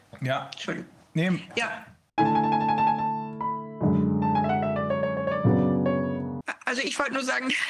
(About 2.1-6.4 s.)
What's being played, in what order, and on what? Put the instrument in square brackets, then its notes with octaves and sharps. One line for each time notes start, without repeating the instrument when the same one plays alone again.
[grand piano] D3 A3 E4 [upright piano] G#5
[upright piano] A5
G#5
A5
G#5
A5
G#5
A5
G#5
A5
B5
[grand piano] F#2 D3 G#3
[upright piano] A5
G#5
E5
F#5
E5
D5
C#5
C#5
C#5
C#5
D5
[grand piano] F#2 C#3 F#3 B3 D4
[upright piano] C#5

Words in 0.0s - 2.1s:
Ja. Entschuldigung. Nee, Ja,